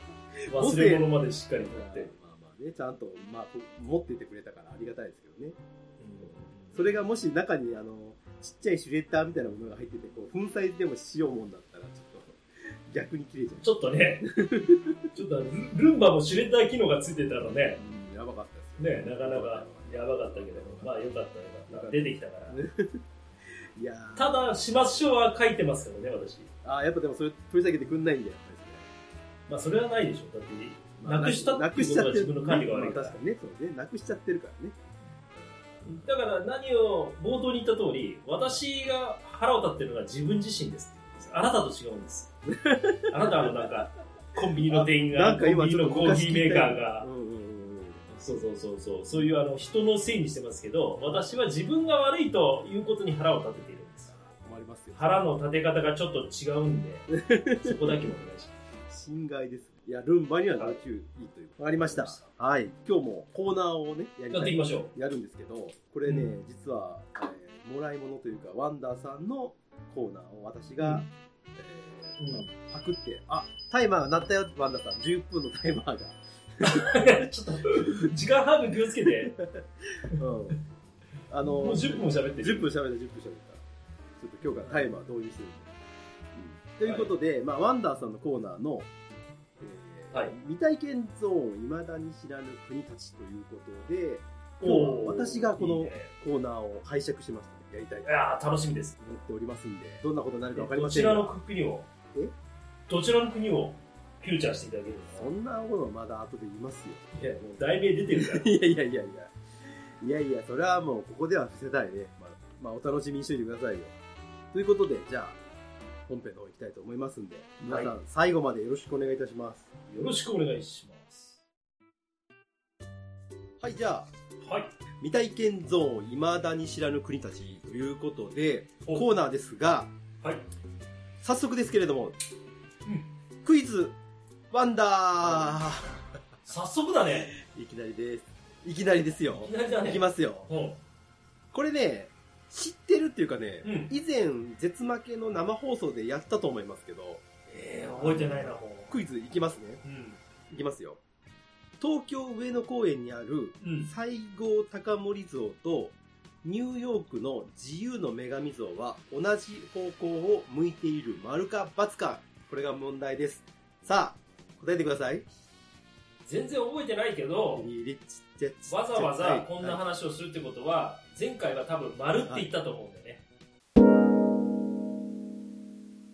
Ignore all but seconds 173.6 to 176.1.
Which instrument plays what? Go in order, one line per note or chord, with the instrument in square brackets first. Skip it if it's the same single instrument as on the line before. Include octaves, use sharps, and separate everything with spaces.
[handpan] G#3 B3 C#4 D#4 A#4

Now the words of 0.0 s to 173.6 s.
忘れ物までしっかり持って。まあまあね、ちゃんと、まあ、こう持っていてくれたからありがたいですけどね。うんそれがもし中に、あの、ちっちゃいシュレッダーみたいなものが入ってて、こう、粉砕でもしようもんだったら、ちょっ逆に綺麗じゃん。ちょっとね、ちょっとルルンバもシュレッダー機能がついてたらね、うん、やばかったですね、なかなかやばかったけど、まあよかったよかった。出てきたから。いやーただ、始末書は書いてますからね、私。あーやっぱでもそれ取り下げてくんないんだよ、やっぱりまあそれはないでしょ。だって、まあなくしたっていうことは自分の管理が悪いからまあ確かにね、そうね。なくしちゃってるからね。だから何を冒頭に言った通り、私が腹を立ってるのは自分自身ですって言うんです。あなたと違うんです。あなたはもうなんか、コンビニの店員が、なんか今コンビニのコーヒーメーカーがうんうん。そうそうそうそう、そういうあの人のせいにしてますけど、私は自分が悪いということに腹を立てているんです。困りますよ。腹の立て方がちょっと違うんで、 そこだけもお願いします。侵害です。いや、ルンバには要注意という。わかりました。はい。今日もコーナーをね、やりたいやっていきましょう。やるんですけど、これね、う実は、えーもらい物というか、ワンダーさんのコーナーを私が、えーうんパクって、あ、タイマーが鳴ったよ、ワンダーさん。10分のタイマーが。ちょっと、時間半分気をつけて。うん。あの、もう10分も喋ってる。10分喋った、10分喋った。ちょっと今日からタイマー導入してるということで、まあ、ワンダーさんのコーナーの、えーはい未体験ゾーン未だに知らぬ国たちということで、今日は私がこのいいねコーナーを拝借しましたので、やりたいといやー楽しみです。思っておりますんで、どんなことになるかわかりませんがどちらの国を？え？どちらの国を？フューチャーしていただけるそんなことはまだ後で言いますよ。のいや、もう題名出てるから。いやいやいやいや。いやいや、それはもうここでは伏せたいね。まあ、まあ、お楽しみにしておいてくださいよ。ということで、じゃあ、本編の方行きたいと思いますんで、皆さん、はい最後までよろしくお願いいたします。よろしくお願いします。はい、じゃあ、はい。未体験ゾーン未だに知らぬ国たちということで、おコーナーですが、はい。早速ですけれども、うんクイズ、ワンダ早速だね。ーいきなりです。いきなりですよいき。なりだね。いきますよ。うん。これね、知ってるっていうかね、うん以前、絶負けの生放送でやったと思いますけど、えー、覚えてないな、もクイズいきますね。う。うん。いきますよ。東京上野公園にあるうん。西郷隆盛像とニューヨークの自由の女神像は同じ方向を向いている丸か×かこれが問題です。さあ、答えてください。全然覚えてないけど、わざわざこんなはい話をするってことは、前回は多分丸って言ったと思うんだよね。